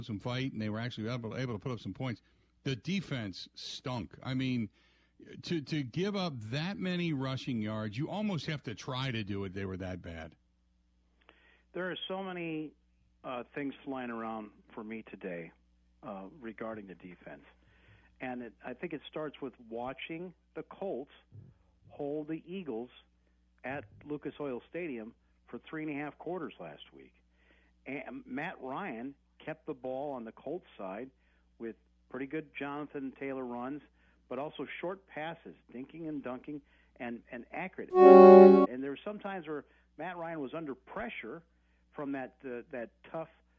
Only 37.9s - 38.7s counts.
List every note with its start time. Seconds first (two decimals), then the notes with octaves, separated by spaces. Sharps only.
37.93 F#4
37.97 G3
38.02 C#4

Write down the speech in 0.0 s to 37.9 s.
some fight and they were actually able, able to put up some points, the defense stunk. I mean to to give up that many rushing yards, you almost have to try to do it. They were that bad. There are so many uh, things flying around for me today uh, regarding the defense, and it, I think it starts with watching the Colts hold the Eagles at Lucas Oil Stadium for three and a half quarters last week. And Matt Ryan kept the ball on the Colts side with pretty good Jonathan Taylor runs but also short passes, dinking and dunking, and and accurate.